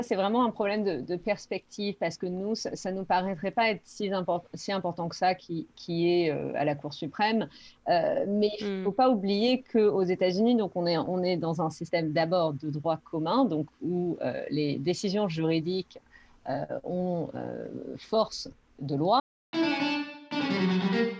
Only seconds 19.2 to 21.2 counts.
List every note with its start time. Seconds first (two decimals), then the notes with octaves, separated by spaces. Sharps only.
19.54 E4
19.63 D4
19.71 C#4
19.80 D4
20.32 D4
20.41 C#4
20.50 G3
20.58 F#3
20.70 F#3
20.82 G3
20.93 A#3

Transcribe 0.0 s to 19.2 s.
c'est vraiment un problème de, perspective parce que nous, ça ne nous paraîtrait pas être si, si important que ça qui, qui est à la Cour suprême. mais il ne hmm. faut pas oublier qu'aux États-Unis, donc on est, on est dans un système d'abord de droit commun, donc où les décisions juridiques ont force de loi,